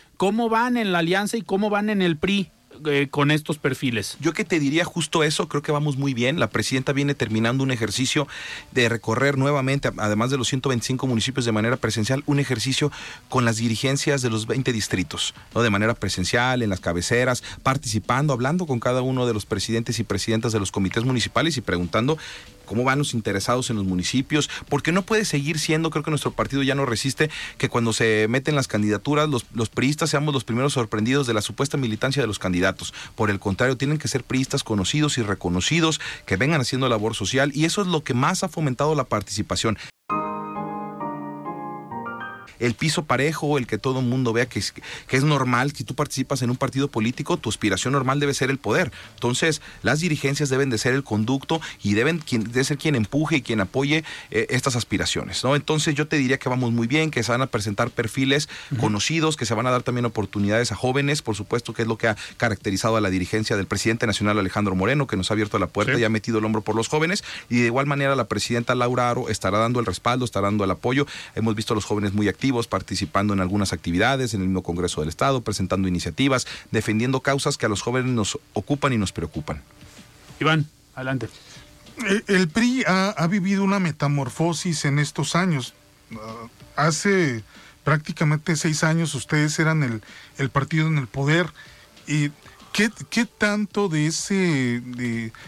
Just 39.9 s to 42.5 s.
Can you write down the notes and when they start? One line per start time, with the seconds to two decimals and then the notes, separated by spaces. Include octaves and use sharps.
40.09 D#3 G#3 D#4 C6 D#6
40.55 D#3 G#3 D4 G#5 C6
41.00 D3 G#3 D4 F4 A#5 D6
41.45 D3 F3 G#3 G#5 C6
41.91 A#2 G3 C4 G5 A#5
42.06 D6 F6
42.20 D#6 G6